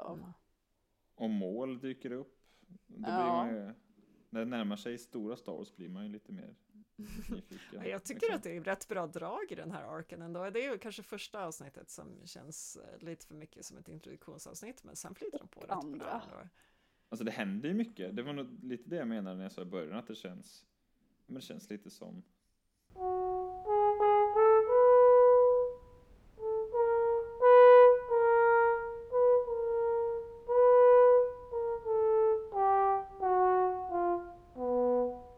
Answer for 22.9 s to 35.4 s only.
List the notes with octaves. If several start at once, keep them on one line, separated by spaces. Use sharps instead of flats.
F#4
G#4
G#4
A4
B4
A4
A#4
B4
A#4
B4
A#4
B4
A#4
A4
G4
F#4
F4
B3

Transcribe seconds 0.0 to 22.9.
av. Om mål dyker upp, då blir Ja. man ju... När det närmar sig stora Star Wars blir man ju lite mer nyfiken. Jag tycker liksom. att det är rätt bra drag i den här arken ändå. Det är ju kanske första avsnittet som känns eh, lite för mycket som ett introduktionsavsnitt, men sen flyter de på rätt andra. bra. ändå. Alltså det händer ju mycket. Det var nog lite det jag menade när jag sa i början att det känns, men det känns lite som,